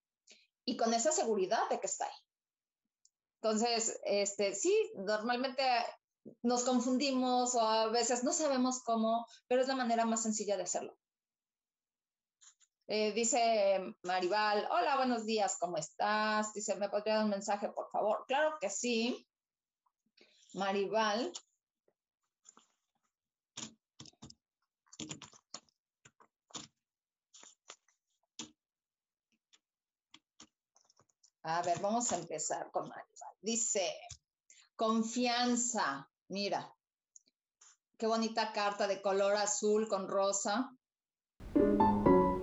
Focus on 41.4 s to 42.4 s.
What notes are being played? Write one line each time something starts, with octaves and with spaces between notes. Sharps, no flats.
G#3 D4
G#2 A5
F#3 C#4 B5